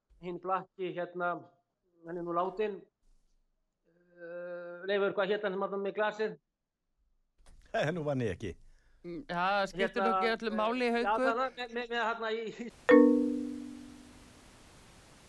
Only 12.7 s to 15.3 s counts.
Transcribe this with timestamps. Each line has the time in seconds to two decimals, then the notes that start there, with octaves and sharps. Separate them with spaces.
12.89 B3 D4 A#4 B4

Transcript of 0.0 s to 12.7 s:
hinn blakki hérna, hann er nú látin uh, Leifur, hvað hérna hann með glasið? Nú vann ég ekki Já, skiptur hérna, ekki öllum máli í haugu Já, með, með, með hérna í, í